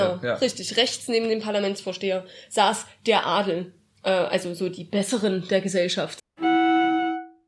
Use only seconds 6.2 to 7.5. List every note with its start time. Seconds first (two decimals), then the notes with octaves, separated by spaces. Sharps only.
6.39 E4 F#5